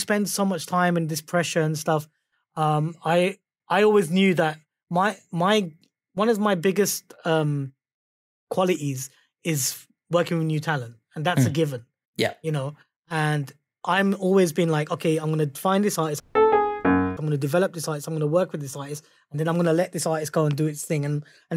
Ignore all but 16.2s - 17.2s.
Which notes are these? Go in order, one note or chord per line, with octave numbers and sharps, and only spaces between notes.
A4
G#4
F#2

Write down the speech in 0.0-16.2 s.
spend so much time and this pressure and stuff. Um, I I always knew that my my one of my biggest um qualities is working with new talent, and that's a given. Yeah. you know, and I'm always been like, okay, I'm gonna find this artist,